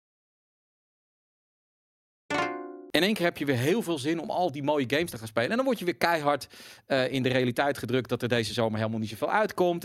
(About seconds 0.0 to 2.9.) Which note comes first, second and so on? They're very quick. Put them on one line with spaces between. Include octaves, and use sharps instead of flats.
D4 F#4 F4 C4